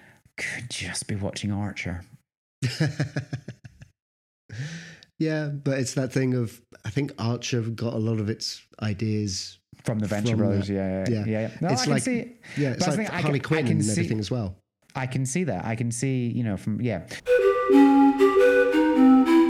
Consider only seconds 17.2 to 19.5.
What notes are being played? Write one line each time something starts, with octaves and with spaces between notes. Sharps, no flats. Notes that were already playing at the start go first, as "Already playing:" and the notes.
B4
G4
C#4
G4
B4
D#4
C4
E4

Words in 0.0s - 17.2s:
could just be watching Archer. Yeah, but it's that thing of I think Archer got a lot of its ideas. From the Venture that. yeah, yeah, yeah. yeah. No, it's I can like see. it. yeah, it's But I like Harley can- I Quinn can and see- everything as well. I can see that. I can see, you know, from yeah.